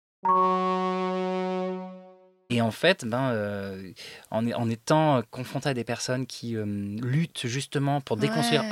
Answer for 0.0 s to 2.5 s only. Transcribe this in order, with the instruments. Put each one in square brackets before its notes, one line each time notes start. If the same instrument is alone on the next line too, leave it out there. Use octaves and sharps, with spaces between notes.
[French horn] F#3 [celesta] A#5 C#6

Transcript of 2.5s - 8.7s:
Et en fait, ben, euh, en, en étant confronté à des personnes qui euh, luttent justement pour déconstruire Ouais.